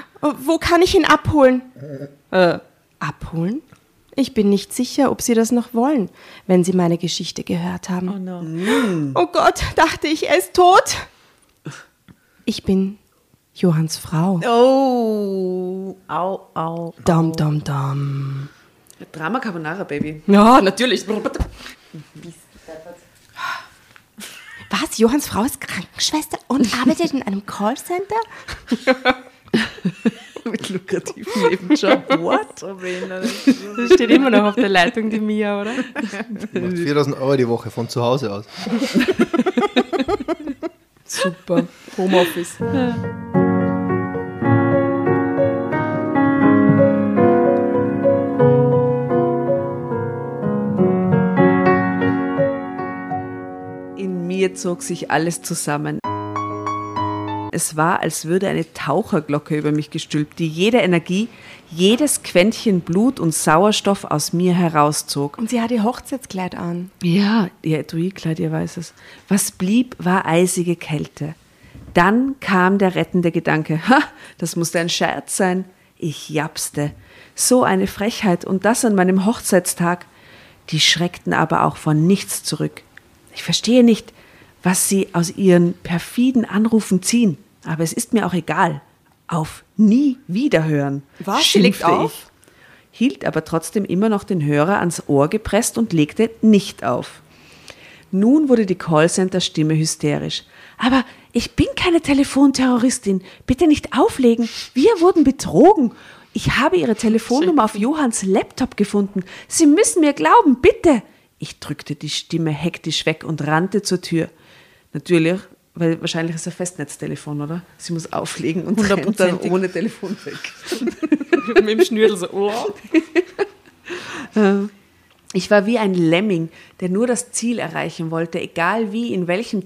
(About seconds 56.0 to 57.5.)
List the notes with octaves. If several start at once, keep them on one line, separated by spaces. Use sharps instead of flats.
G#2 B5
C#6
G#3
C#6
G#2 B5
A5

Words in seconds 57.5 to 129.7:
Es war, als würde eine Taucherglocke über mich gestülpt, die jede Energie, jedes Quäntchen Blut und Sauerstoff aus mir herauszog. Und sie hat ihr Hochzeitskleid an. Ja, ihr Etui-Kleid, ihr weiß es. Was blieb, war eisige Kälte. Dann kam der rettende Gedanke. Ha, das musste ein Scherz sein. Ich japste. So eine Frechheit und das an meinem Hochzeitstag. Die schreckten aber auch von nichts zurück. Ich verstehe nicht, was sie aus ihren perfiden Anrufen ziehen, aber es ist mir auch egal. Auf nie wiederhören. Was? Sie legt auf? Ich, hielt aber trotzdem immer noch den Hörer ans Ohr gepresst und legte nicht auf. Nun wurde die Callcenter-Stimme hysterisch. Aber ich bin keine Telefonterroristin. Bitte nicht auflegen. Wir wurden betrogen. Ich habe Ihre Telefonnummer auf Johanns Laptop gefunden. Sie müssen mir glauben, bitte. Ich drückte die Stimme hektisch weg und rannte zur Tür. Natürlich, weil wahrscheinlich ist ein Festnetztelefon, oder? Sie muss auflegen und rennt dann ohne Telefon weg. Mit dem Schnürl so, oh. Ich war wie ein Lemming, der nur das Ziel erreichen wollte, egal wie, in welchem